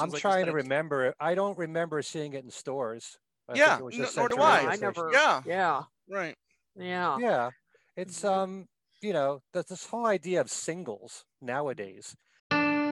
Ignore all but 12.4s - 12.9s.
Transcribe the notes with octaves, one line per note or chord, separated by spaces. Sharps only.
D4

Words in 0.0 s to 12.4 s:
I'm like trying to remember. it. I don't remember seeing it in stores. I think Yeah, it was n- nor do I. I never. Yeah. Yeah. Right. Yeah. Yeah, it's Mhm. um, you know, that this whole idea of singles nowadays.